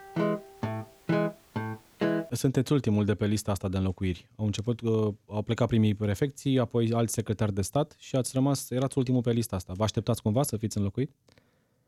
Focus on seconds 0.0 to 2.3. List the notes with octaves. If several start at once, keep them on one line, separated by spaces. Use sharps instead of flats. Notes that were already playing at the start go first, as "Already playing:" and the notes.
Already playing: G4
E3 G#3
A2
E3 G#3
A2
E3 G#3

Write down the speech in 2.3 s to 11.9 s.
Sunteți ultimul de pe lista asta de înlocuiri. Au început, uh, au plecat primii prefecții, apoi alți secretari de stat și ați rămas, erați ultimul pe lista asta. Vă așteptați cumva să fiți înlocuit?